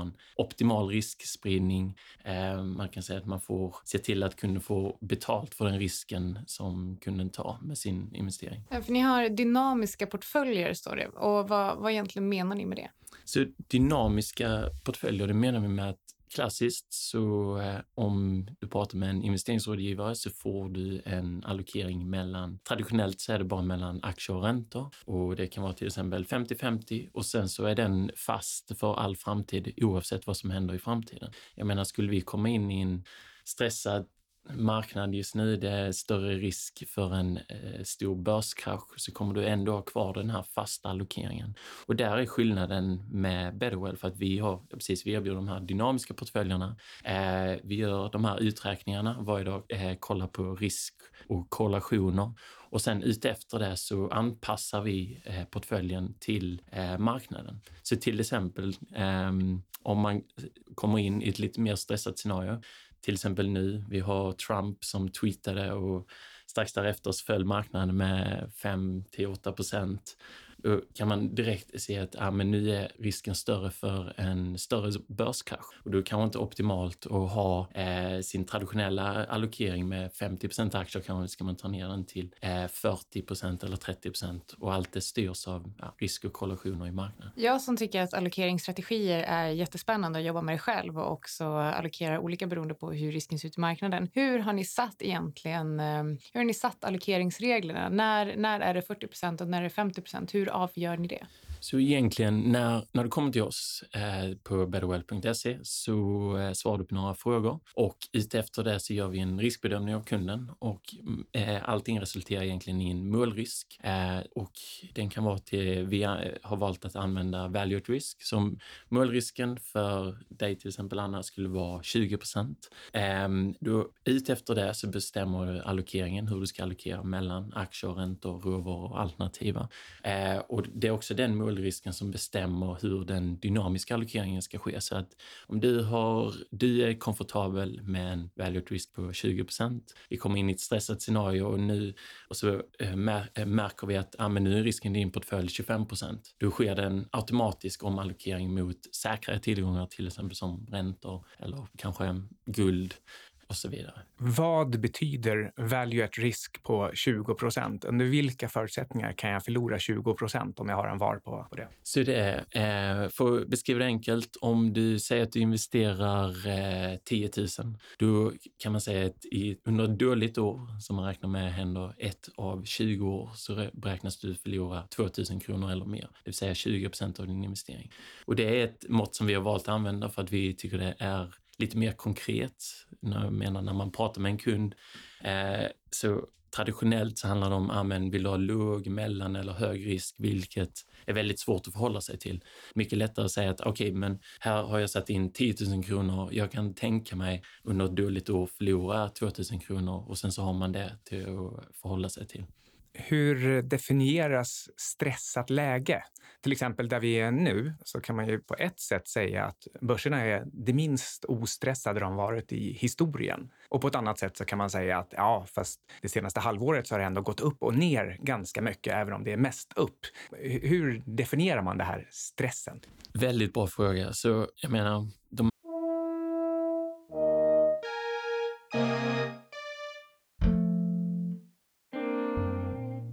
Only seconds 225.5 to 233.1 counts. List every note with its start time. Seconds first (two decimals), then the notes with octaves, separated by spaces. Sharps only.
225.66 E4
227.11 D#2 D#3 D#5
227.83 A#4 G#5
228.71 C3 A#3 D#5 G#5 D#6 D#7
229.52 D5
230.41 F3 A3
231.93 A#3 C4 D4
232.37 F#2 G3
232.72 A#2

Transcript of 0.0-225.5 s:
en optimal riskspridning. Ehm, man kan säga att man får se till att kunden får betalt för den risken som kunden tar med sin investering. Ja, för ni har dynamiska portföljer, står det. Och vad, vad egentligen menar ni med det? Så dynamiska portföljer, det menar vi med att Klassiskt så eh, om du pratar med en investeringsrådgivare så får du en allokering mellan, traditionellt så är det bara mellan aktier och räntor och det kan vara till exempel 50-50 och sen så är den fast för all framtid oavsett vad som händer i framtiden. Jag menar, skulle vi komma in i en stressad marknad just nu, det är större risk för en eh, stor börskrasch, så kommer du ändå ha kvar den här fasta allokeringen. Och där är skillnaden med Betterwell för att vi har, precis, vi erbjuder de här dynamiska portföljerna. Eh, vi gör de här uträkningarna varje dag, eh, kollar på risk och korrelationer och sen utefter det så anpassar vi eh, portföljen till eh, marknaden. Så till exempel ehm, om man kommer in i ett lite mer stressat scenario, till exempel nu, vi har Trump som tweetade och strax därefter så föll marknaden med 5 till 8 procent då kan man direkt se att ah, men nu är risken större för en större börskrasch. Och då kan det inte optimalt att ha eh, sin traditionella allokering med 50% aktier, kanske ska man ta ner den till eh, 40% eller 30% och allt det styrs av ja, risk och korrelationer i marknaden. Jag som tycker att allokeringsstrategier är jättespännande att jobba med det själv och också allokera olika beroende på hur risken ser ut i marknaden. Hur har ni satt egentligen, eh, hur har ni satt allokeringsreglerna? När, när är det 40% och när är det 50 Hur avgör ni det? Så egentligen när, när du kommer till oss eh, på betterwell.se så eh, svarar du på några frågor och utefter det så gör vi en riskbedömning av kunden och mm, eh, allting resulterar egentligen i en målrisk eh, och den kan vara till, vi eh, har valt att använda value at risk som målrisken för dig till exempel Anna skulle vara 20 procent. Eh, utefter det så bestämmer du allokeringen, hur du ska allokera mellan aktier, räntor, råvaror och alternativa. Eh, och det är också den självrisken som bestämmer hur den dynamiska allokeringen ska ske. Så att om du, har, du är komfortabel med en value at risk på 20 procent, vi kommer in i ett stressat scenario och nu och så eh, eh, märker vi att ah, men nu är risken i din portfölj 25 procent, Då sker det en automatisk omallokering mot säkrare tillgångar, till exempel som räntor eller kanske guld och så vidare. Vad betyder value at risk på 20 procent? Under vilka förutsättningar kan jag förlora 20 procent om jag har en VAR på, på det? Så det är, eh, för att beskriva det enkelt, om du säger att du investerar eh, 10 000, då kan man säga att i, under ett dåligt år, som man räknar med händer ett av 20 år, så beräknas du förlora 2 000 kronor eller mer, det vill säga 20 procent av din investering. Och det är ett mått som vi har valt att använda för att vi tycker det är lite mer konkret. Jag menar när man pratar med en kund eh, så traditionellt så handlar det om, ah, men vill du ha låg, mellan eller hög risk, vilket är väldigt svårt att förhålla sig till. Mycket lättare att säga att okej, okay, men här har jag satt in 10 000 kronor. Jag kan tänka mig under ett dåligt år förlora 2 000 kronor och sen så har man det till att förhålla sig till. Hur definieras stressat läge? Till exempel där vi är nu så kan man ju på ett sätt säga att börserna är det minst ostressade de varit i historien. Och på ett annat sätt så kan man säga att ja, fast det senaste halvåret så har det ändå gått upp och ner ganska mycket, även om det är mest upp. Hur definierar man det här stressen? Väldigt bra fråga. Så jag menar, de